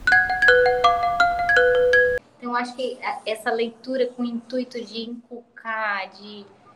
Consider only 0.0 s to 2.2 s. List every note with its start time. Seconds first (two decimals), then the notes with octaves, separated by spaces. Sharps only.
0.07 F#6
0.12 F#5 G#6
0.30 F#5
0.42 G#6
0.48 B4 F#6
0.66 F#5
0.84 F5 D6
1.03 F5
1.20 F5 F6
1.39 F5
1.49 G#6
1.57 B4 F#6
1.75 B4
1.93 B4 G#6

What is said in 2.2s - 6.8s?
Então, acho que essa leitura com o intuito de inculcar, de